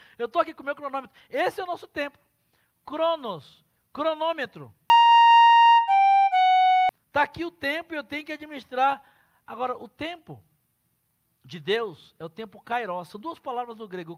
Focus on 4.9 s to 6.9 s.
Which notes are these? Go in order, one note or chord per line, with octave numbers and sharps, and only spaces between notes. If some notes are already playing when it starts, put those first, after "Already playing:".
Already playing: A#5
G5
F#5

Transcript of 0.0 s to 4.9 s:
Eu estou aqui com o meu cronômetro. Esse é o nosso tempo. Cronos, cronômetro.